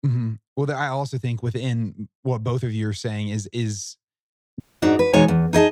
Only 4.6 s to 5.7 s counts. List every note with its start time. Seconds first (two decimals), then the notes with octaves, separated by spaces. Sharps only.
4.82 G#2 D4 D#4 F#4
4.99 B4
5.13 E2 B2 G#3 D#4 C#5 G#5
5.28 E2
5.53 D#4 G#4 D#5 A5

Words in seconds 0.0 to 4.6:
Mhm. Well, I also think within what both of you are saying is is